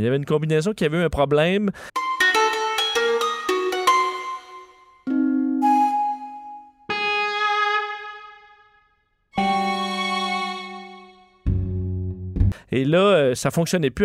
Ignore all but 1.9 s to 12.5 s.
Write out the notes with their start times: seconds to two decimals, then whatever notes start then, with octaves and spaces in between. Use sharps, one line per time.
1.96 C6
2.20 F#4
2.34 A4
2.53 A4
2.78 G#5
2.95 A#3
3.21 D#6
3.49 F#4
3.72 F#5
3.87 C6
5.07 C4 D#4
5.62 G#5
6.90 G#4
9.38 G3 F#4 G5 C#6
11.46 F#2
12.36 G2 E3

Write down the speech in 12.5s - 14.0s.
et là, euh, ça fonctionnait plus.